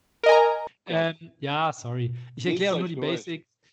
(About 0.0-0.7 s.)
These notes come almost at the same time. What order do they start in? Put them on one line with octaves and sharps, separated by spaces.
A#4 D#5 G#5 A#5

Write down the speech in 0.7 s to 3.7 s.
ähm, ja, sorry. Ich erkläre nur die durch. Basics.